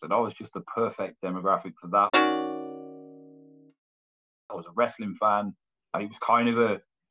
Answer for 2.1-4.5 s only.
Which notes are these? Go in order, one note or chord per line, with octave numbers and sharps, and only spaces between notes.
D#3 C#4 F#4 D5